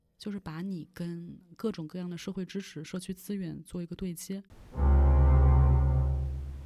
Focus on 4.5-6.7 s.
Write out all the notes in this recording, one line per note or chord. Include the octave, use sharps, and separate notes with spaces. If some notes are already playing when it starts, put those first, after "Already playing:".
C#2 C3